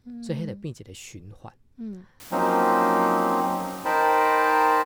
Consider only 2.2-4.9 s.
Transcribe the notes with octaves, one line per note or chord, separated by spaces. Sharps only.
F3 F#3 A#3 C4 C#4 D#4
D#4 A#4 C5 G5 A5 B5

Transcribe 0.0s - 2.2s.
所以他的并且的循环，嗯。